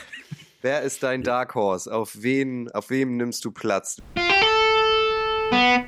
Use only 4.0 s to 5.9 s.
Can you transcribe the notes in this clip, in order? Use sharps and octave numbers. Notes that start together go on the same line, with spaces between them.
F4
G4
A4
B3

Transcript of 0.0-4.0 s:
wer ist dein Dark Horse? Auf wen, auf wem nimmst du Platz?